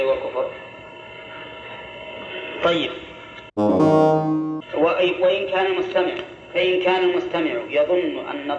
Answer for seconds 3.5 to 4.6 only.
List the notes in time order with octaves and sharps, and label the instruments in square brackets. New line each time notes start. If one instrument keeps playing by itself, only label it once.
[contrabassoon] G#2
F#2
D#3